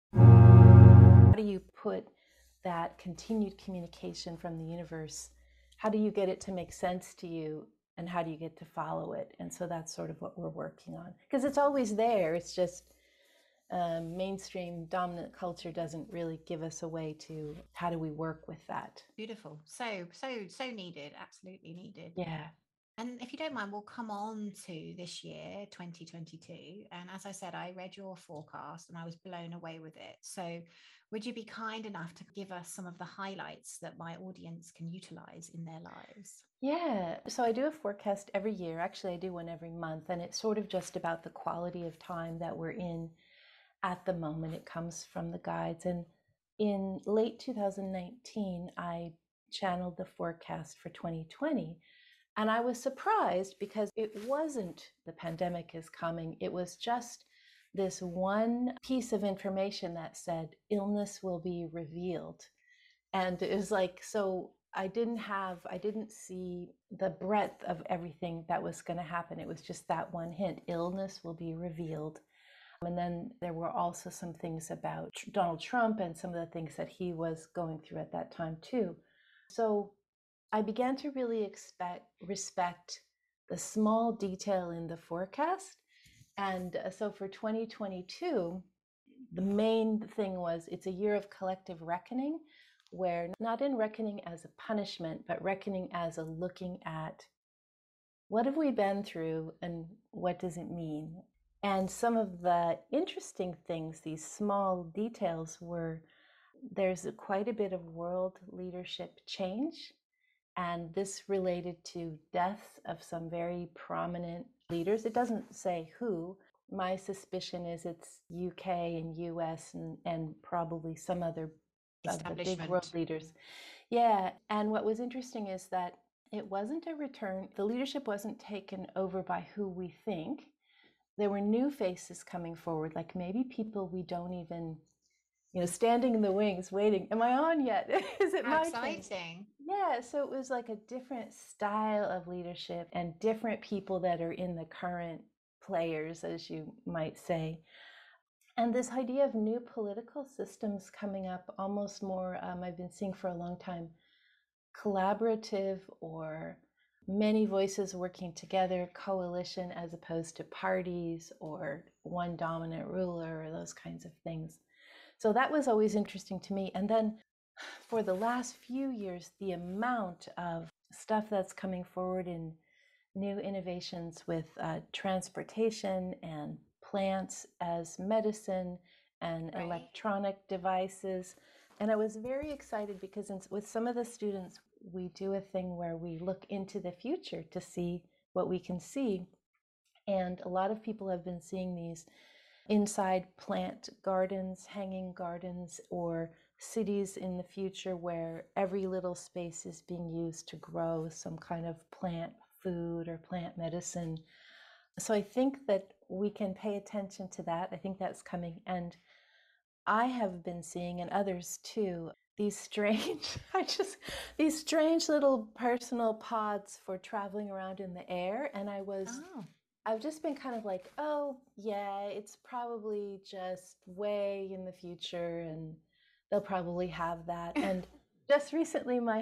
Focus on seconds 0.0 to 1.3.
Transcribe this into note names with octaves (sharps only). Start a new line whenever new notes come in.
F#2 A#2